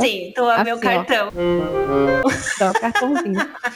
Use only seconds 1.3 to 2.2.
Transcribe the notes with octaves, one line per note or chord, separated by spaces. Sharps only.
F3
D#3
G4
C#3
C5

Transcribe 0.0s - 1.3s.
Assim, tô assim, meu cartão.